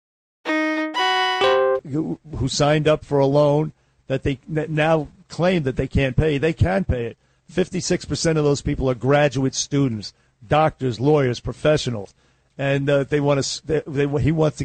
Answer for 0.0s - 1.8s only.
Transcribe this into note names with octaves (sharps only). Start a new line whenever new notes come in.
D#4
F#4 B5
G4 C5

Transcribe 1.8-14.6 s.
who who signed up for a loan that they now claim that they can't pay. They can pay it. Fifty six percent of those people are graduate students, doctors, lawyers, professionals and uh, they want to. They, they, he wants to